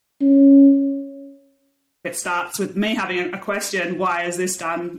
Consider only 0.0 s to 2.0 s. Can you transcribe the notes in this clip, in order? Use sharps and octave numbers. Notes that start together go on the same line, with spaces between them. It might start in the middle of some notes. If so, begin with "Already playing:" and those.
C#4